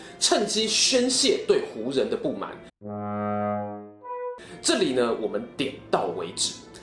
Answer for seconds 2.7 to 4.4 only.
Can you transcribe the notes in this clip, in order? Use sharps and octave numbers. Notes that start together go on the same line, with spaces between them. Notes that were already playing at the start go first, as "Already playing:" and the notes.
G#2
B4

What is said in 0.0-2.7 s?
趁机宣泄对胡人的不满。